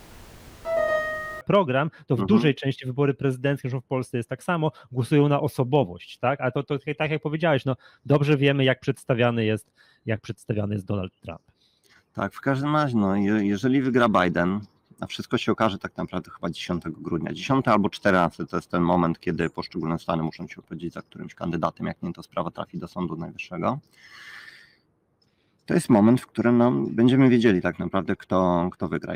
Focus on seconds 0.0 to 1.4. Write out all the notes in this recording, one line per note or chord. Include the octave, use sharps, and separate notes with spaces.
E5
D#5
D#5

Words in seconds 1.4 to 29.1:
program, to w Mhm. dużej części wybory prezydenckie, zresztą w Polsce jest tak samo, głosują na osobowość, tak, a to, to tak jak powiedziałeś, no dobrze wiemy jak przedstawiany jest, jak przedstawiany jest Donald Trump. Tak, w każdym razie, no, je- jeżeli wygra Biden, a wszystko się okaże tak naprawdę chyba 10 grudnia, 10 albo 14 to jest ten moment, kiedy poszczególne stany muszą się opowiedzieć za którymś kandydatem, jak nie to sprawa trafi do Sądu Najwyższego. To jest moment, w którym no, będziemy wiedzieli tak naprawdę, kto, kto wygra.